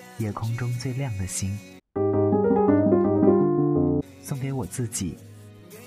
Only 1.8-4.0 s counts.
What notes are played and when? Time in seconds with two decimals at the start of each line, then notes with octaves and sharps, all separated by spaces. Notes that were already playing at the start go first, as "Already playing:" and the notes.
1.96 G#2 G4
2.13 G#2 G4
2.32 G3 G#4
2.44 A#4
2.50 G3
2.56 G#4
2.67 G#2 D4
2.79 D#4
2.86 G3
2.92 F4
3.04 G#2 G4
3.15 D#4
3.22 G3 G4
3.27 F4
3.40 D3
3.57 D3
3.75 F2